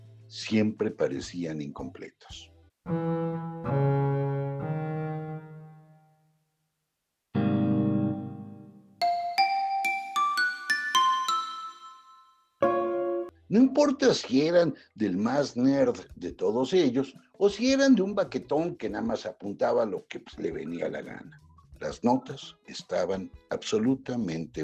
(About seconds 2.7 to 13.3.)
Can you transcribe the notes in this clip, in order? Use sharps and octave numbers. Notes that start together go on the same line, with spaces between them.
E3
C#3
D#3
G#2 C3 D#3 G3 A#3 C4
F5
G5
D7
D6
F#6
A6
C6
E6
F4 C#5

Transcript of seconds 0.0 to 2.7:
siempre parecían incompletas.